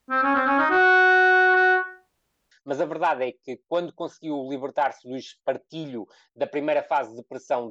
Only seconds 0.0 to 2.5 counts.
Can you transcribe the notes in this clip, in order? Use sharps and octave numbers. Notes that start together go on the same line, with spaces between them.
C4
C#4
C4
C#4
D#4
F#4
F#4